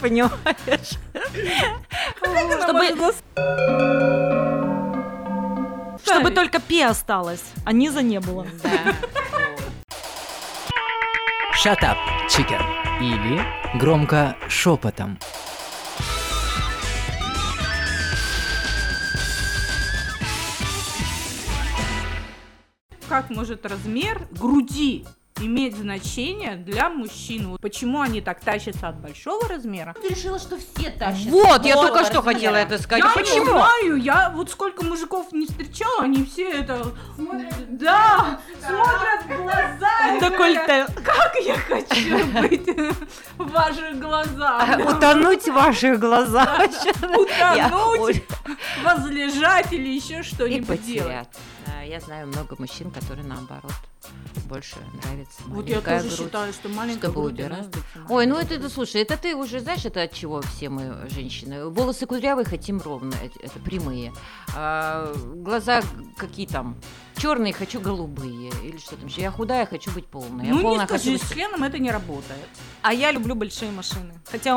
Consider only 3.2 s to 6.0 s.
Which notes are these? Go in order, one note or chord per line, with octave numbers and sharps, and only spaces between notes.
D#3 C#5
C5
A#3 C#4
C#5
D#3 C5
A#3 C#4
G3
C4
G3
C4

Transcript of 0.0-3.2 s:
понимаешь? Чтобы,